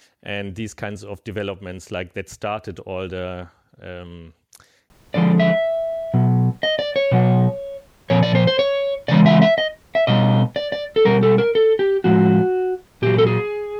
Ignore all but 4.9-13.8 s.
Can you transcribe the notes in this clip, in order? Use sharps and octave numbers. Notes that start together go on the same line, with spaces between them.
D3 F3 G#3 D5
E5
B2 F#3
D#5
D5
C#5
B2 F#3
A#2 F3 C#5
D5
C5
C5
C#5
C#3 E3 G#3 D5
E5
E5
D#5
E5
B2 G3 D#5
D5
D5
A4
B2 G3 A#4
A4
A#4
A4
G4
A2 F3 G#3 F#4
A#2 F#3 G4
A4
G#4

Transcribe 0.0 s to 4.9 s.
and these kinds of developments like that started all the um,